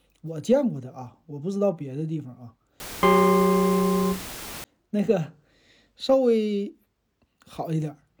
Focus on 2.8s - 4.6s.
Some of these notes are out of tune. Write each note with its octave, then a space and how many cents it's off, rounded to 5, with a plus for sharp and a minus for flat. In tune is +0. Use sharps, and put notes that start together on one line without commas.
F#3 +0 G4 +35 C6 +0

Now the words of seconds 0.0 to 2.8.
我见过的啊，我不知道别的地方啊，